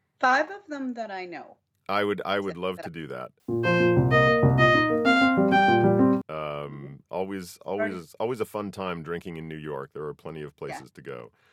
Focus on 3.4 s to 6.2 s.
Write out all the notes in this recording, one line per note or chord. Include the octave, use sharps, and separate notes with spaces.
A#2
F3 C5
A#2
C2
A#3 D#5
A#3
C2
A#2 D#5
D#4
A#3
C4 F5
C4
G3
G3 G5
A#2
G3
C4